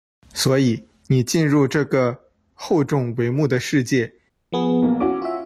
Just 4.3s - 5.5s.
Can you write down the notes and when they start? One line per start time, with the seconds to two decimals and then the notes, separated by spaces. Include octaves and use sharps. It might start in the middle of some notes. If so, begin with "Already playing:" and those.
4.52 F3 B3 G#4
4.82 B1 A#3
5.00 C#4 E4 F#4 D6
5.22 F4 E5